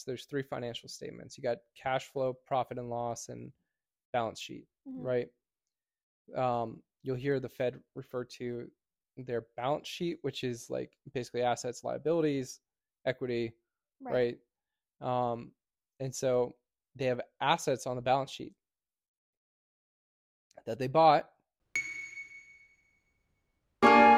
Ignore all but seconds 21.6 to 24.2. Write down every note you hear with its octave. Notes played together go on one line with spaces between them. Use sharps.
C#7
A#3 D4 G4 A4 G#5 C#6 F6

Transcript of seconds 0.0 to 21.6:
There's three financial statements. You got cash flow, profit and loss, and balance sheet, Mhm. right? Um, you'll hear the Fed refer to their balance sheet, which is like basically assets, liabilities, equity, right? Um, and so they have assets on the balance sheet that they bought